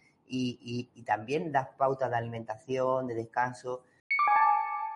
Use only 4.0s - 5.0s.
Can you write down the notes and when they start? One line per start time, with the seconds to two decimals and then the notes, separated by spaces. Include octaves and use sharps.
4.11 C#7
4.19 D6
4.27 G#5
4.36 A5